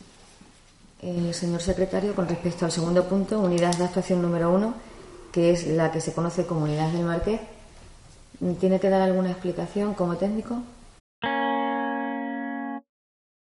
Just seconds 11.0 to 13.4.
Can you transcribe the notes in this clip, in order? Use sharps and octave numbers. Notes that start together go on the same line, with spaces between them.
A#3 C#4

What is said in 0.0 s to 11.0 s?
eh, señor secretario, con respecto al segundo punto, unidad de actuación número uno, que es la que se conoce como unidad del Marqués. ¿Tiene que dar alguna explicación como técnico?